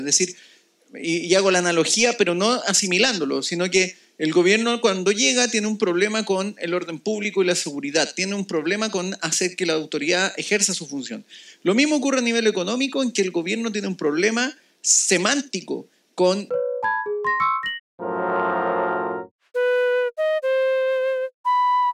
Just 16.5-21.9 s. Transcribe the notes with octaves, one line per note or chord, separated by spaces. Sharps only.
B4 C#5
A5 B5 G#6
G#4
C6 A#6
C6 C#6 E6 C#7
A#6 F#7
F#2 A2 F3 F#3 A#4 C5
B4
D#5
C5
B5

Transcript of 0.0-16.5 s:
Es decir, y, hago la analogía, pero no asimilándolo, sino que el gobierno cuando llega tiene un problema con el orden público y la seguridad, tiene un problema con hacer que la autoridad ejerza su función. Lo mismo ocurre a nivel económico, en que el gobierno tiene un problema semántico con